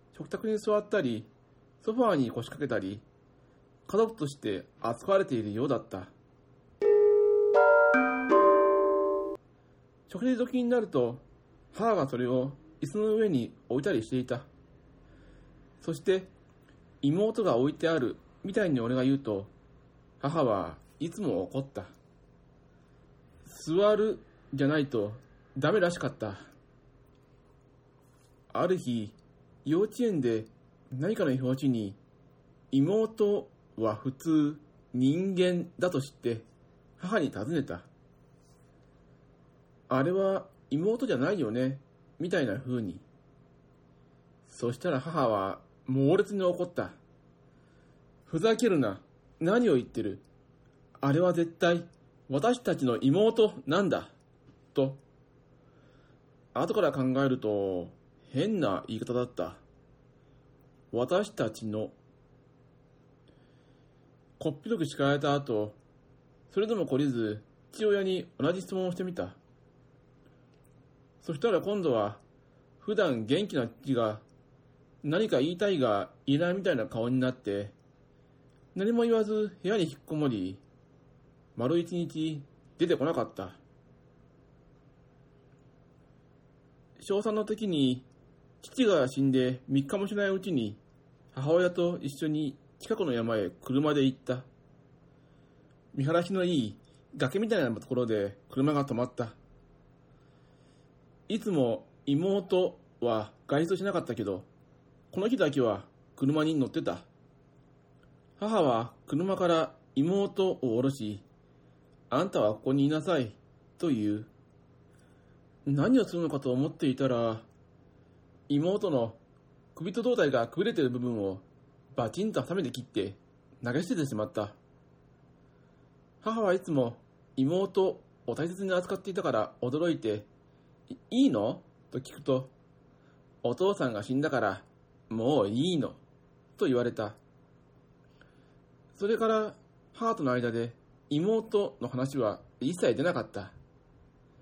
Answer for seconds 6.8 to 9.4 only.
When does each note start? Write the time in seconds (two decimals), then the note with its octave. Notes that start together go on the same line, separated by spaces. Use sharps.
6.82 G#4 A#4
7.54 A#4 D5 F#5 A#5 B5 F6
7.94 C4 D#6 G6 D7
8.29 D#4 E4 G4 A4 D5 C6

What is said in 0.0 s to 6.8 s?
食卓に座ったり、ソファーに腰掛けたり、家族として扱われているようだった。